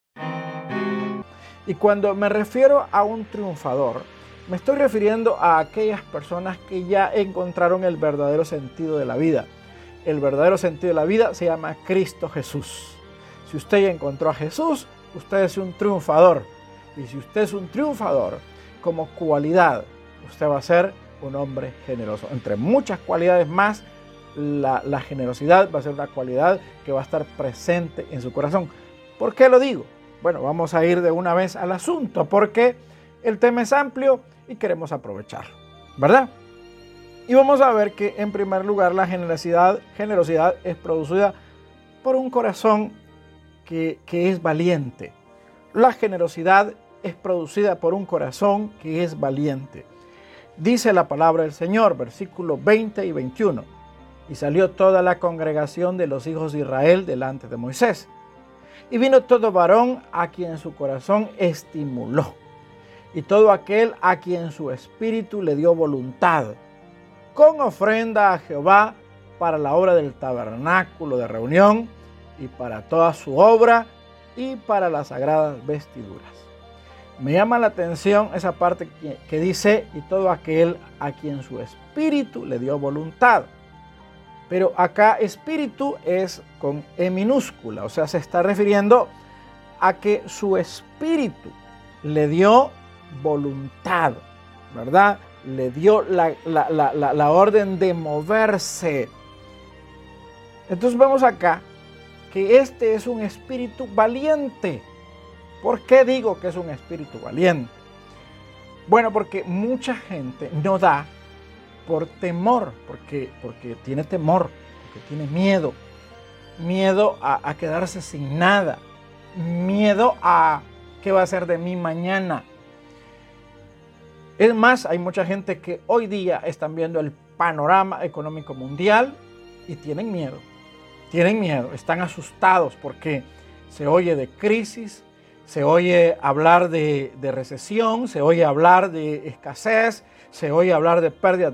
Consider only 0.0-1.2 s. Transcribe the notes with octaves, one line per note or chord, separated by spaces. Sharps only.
D#3 E3 C4
C3 G#3 F#4